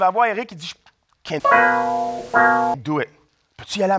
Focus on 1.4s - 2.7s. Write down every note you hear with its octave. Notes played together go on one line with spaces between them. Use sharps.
C#5
B2 A#3 B4
B2 A#3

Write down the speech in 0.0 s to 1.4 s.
va voir Eric, il dit Can't